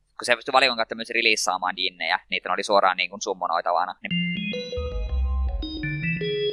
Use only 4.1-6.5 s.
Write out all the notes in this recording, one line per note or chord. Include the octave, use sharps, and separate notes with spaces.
F3
G#3
B4
D#2
G#1
C2
F#1
D#4
D3
E3
G#4